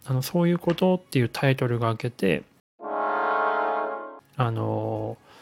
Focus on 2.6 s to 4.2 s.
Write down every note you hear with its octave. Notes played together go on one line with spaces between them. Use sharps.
D3 G#3 A3 C#4 D#4 F4